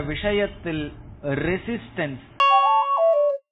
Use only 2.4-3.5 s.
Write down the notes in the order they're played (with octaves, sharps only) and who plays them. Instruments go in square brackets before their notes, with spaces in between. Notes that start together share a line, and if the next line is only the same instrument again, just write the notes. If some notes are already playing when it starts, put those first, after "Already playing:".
Already playing: [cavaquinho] C#5
[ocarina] G5
G5
A5
C#6
E5
D5
C#5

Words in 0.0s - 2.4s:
விஷயத்தில் ரெசிஸ்டன்ஸ்